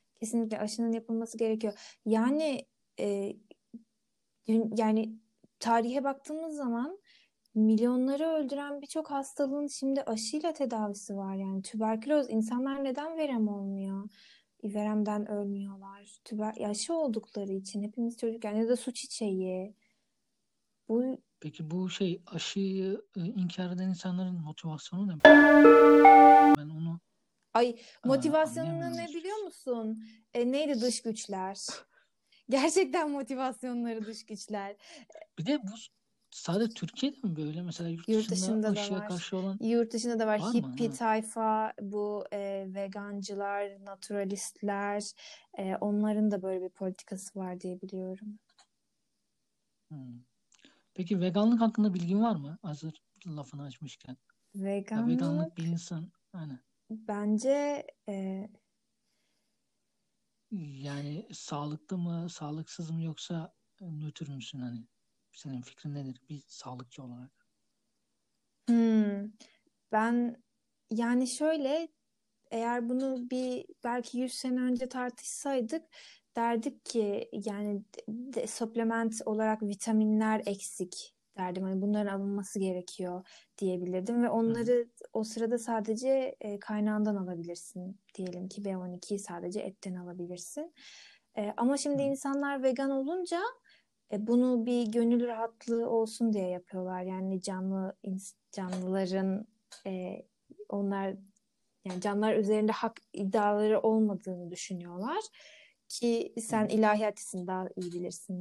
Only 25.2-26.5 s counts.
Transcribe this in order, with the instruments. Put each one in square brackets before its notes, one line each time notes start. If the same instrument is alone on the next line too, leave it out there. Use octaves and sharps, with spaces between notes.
[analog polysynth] D4 [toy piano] D#5
[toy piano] A#4
G5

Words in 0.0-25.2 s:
Kesinlikle aşının yapılması gerekiyor. Yani e, yani tarihe baktığımız zaman milyonları öldüren birçok hastalığın şimdi aşıyla tedavisi var. Yani tüberküloz insanlar neden verem olmuyor? Veremden ölmüyorlar. Tüber aşı oldukları için hepimiz çocukken ya da su çiçeği. Bu Peki bu şey aşıyı e, inkar eden insanların motivasyonu ne?